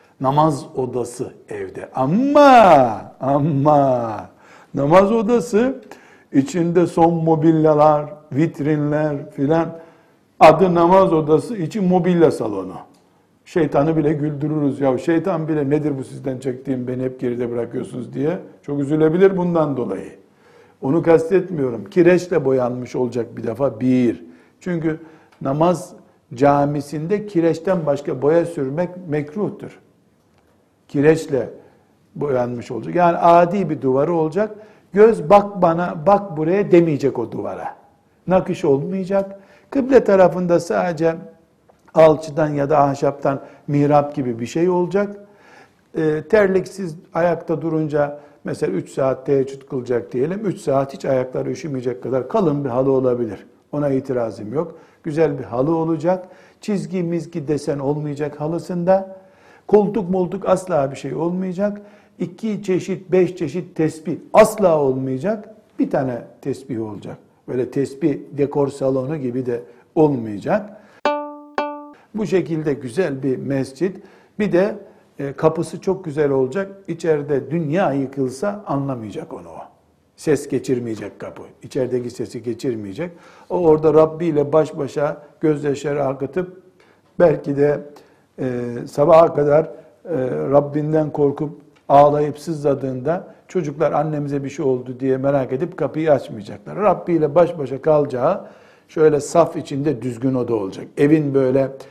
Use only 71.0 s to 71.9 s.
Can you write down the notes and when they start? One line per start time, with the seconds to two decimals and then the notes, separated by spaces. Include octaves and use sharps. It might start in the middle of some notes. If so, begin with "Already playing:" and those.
71.05 D4
71.58 D4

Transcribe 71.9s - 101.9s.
Bu şekilde güzel bir mescit. Bir de e, kapısı çok güzel olacak. İçeride dünya yıkılsa anlamayacak onu o. Ses geçirmeyecek kapı. İçerideki sesi geçirmeyecek. O orada Rabbi ile baş başa gözyaşları akıtıp belki de e, sabaha kadar Rabbinden korkup ağlayıp sızladığında çocuklar annemize bir şey oldu diye merak edip kapıyı açmayacaklar. Rabbi ile baş başa kalacağı şöyle saf içinde düzgün oda olacak. Evin böyle